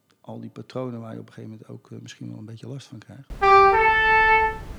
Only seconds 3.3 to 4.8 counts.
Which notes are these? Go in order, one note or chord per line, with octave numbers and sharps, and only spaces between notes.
G4
A4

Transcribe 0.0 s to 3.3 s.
al die patronen waar je op een gegeven moment ook eh, misschien wel een beetje last van krijgt.